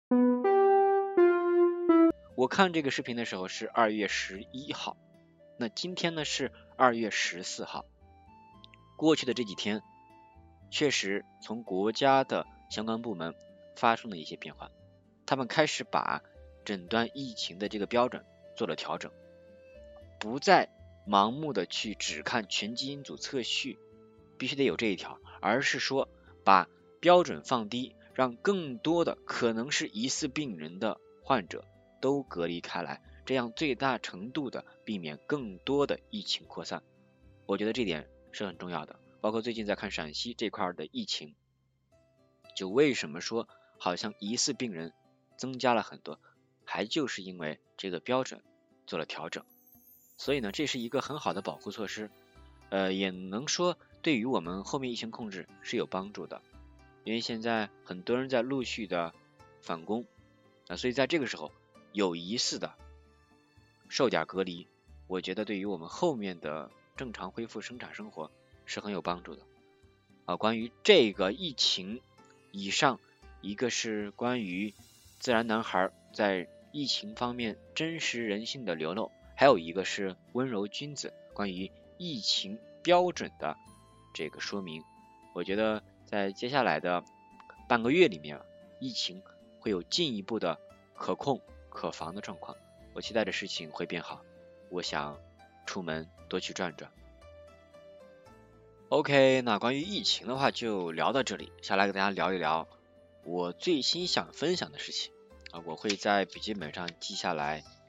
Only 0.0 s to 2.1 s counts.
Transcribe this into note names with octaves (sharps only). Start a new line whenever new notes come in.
B3
G4
F4
E4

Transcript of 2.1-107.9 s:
我看这个视频的时候是二月十一号，那今天呢是二月十四号。过去的这几天，确实从国家的相关部门发生了一些变化，他们开始把诊断疫情的这个标准做了调整，不再盲目的去只看全基因组测序，必须得有这一条，而是说把标准放低，让更多的可能是疑似病人的患者。都隔离开来，这样最大程度的避免更多的疫情扩散。我觉得这点是很重要的。包括最近在看陕西这块的疫情，就为什么说好像疑似病人增加了很多，还就是因为这个标准做了调整。所以呢，这是一个很好的保护措施，呃，也能说对于我们后面疫情控制是有帮助的。因为现在很多人在陆续的返工啊，所以在这个时候。有疑似的，受点隔离，我觉得对于我们后面的正常恢复生产生活是很有帮助的。啊，关于这个疫情，以上一个是关于自然男孩在疫情方面真实人性的流露，还有一个是温柔君子关于疫情标准的这个说明。我觉得在接下来的半个月里面，疫情会有进一步的可控。可防的状况，我期待的事情会变好。我想出门多去转转。OK，那关于疫情的话就聊到这里，下来给大家聊一聊 我最新想分享的事情啊。我会在笔记本上记下来，